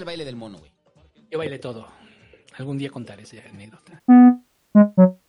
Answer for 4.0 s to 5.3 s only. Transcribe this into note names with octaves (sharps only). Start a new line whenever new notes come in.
B3
G#3
F#3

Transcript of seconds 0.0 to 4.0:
baile del mono, güey. Yo bailé todo. Algún día contaré esa anécdota.